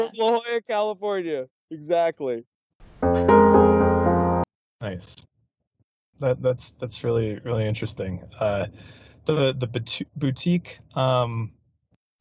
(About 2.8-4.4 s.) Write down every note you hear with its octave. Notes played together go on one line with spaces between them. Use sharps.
F2
G#3 A#4
F2 G#4
F2
F3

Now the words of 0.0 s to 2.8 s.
from La Jolla, California. Exactly.